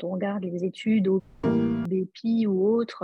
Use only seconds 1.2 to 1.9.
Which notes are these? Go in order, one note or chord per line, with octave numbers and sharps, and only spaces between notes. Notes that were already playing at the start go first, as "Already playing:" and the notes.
A2 E3 G3 A#3